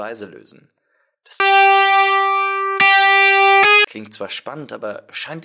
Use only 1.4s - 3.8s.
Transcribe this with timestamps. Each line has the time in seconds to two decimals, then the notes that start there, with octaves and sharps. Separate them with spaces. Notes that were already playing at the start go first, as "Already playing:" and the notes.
Already playing: G4
2.81 G4
3.63 G#4